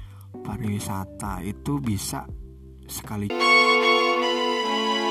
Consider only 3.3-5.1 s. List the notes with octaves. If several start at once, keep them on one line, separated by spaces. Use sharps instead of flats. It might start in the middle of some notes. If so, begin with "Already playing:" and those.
Already playing: B3 F4 A4
C#6
C#6
B5
A3 C#4 F4